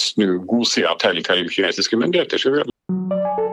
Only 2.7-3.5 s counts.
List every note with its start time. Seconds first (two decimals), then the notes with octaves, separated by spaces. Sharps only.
2.89 F#3
3.11 D5
3.25 G#5
3.38 A4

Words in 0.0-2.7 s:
snu godsida til, til kinesiske myndigheter, så vil